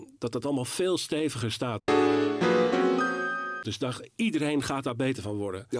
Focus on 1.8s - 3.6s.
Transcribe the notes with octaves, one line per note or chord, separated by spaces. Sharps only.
A2 D4 F#4 G#4 A4
F3 F#3 A#3 G#4 B4
C4 C#4 F#4
D#6 G6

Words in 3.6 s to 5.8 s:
Dus daar, iedereen gaat daar beter van worden.